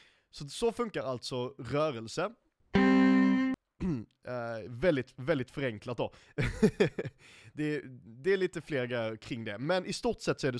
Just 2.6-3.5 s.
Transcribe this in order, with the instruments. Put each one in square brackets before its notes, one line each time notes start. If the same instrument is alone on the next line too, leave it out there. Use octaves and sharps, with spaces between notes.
[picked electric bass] G3 [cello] C4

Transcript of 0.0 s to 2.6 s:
Så så funkar alltså rörelse,